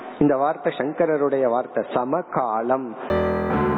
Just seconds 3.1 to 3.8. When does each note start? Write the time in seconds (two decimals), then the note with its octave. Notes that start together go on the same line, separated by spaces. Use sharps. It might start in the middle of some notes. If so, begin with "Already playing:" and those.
Already playing: E1 D5
3.50 D2 D3